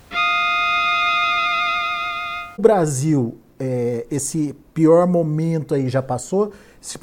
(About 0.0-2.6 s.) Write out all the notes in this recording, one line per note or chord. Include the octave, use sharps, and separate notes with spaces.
F5 D#6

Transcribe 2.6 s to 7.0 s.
Brasil é, esse pior momento aí já passou? Esse